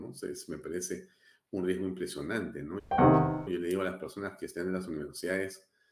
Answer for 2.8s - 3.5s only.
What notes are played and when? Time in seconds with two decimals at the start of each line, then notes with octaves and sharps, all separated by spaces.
2.91 G5
2.98 E2 C3 D#3 F#5